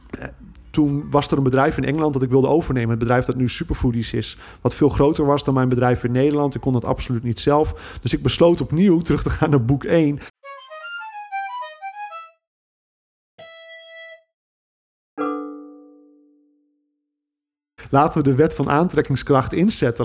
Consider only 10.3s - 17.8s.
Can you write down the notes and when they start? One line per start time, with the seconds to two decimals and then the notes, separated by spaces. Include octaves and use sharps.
10.43 C#5
10.56 C6
10.69 D#5
10.82 F6
10.99 A5
11.11 G#5
11.30 G5
11.48 B5
11.61 D#5
11.80 G5
11.92 G#5
12.10 E5
13.39 E5
15.18 D4 A4 B4 C5 F#5 D6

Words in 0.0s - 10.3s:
toen was er een bedrijf in Engeland dat ik wilde overnemen. Het bedrijf dat nu Superfoodies is. Wat veel groter was dan mijn bedrijf in Nederland. Ik kon dat absoluut niet zelf. Dus ik besloot opnieuw terug te gaan naar boek 1.